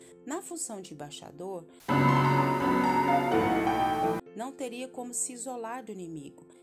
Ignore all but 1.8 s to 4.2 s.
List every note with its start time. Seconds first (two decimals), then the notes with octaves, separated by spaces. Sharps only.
1.88 C#2 C#3 F#3 B3 D4 B5
2.09 C6
2.16 B5
2.24 A#5
2.60 C#2 C#3 F#3 B3 D4 B5
2.84 A#5
3.08 F5
3.31 B1 A2 E3 A3 F#5
3.67 G5
4.03 E3 A3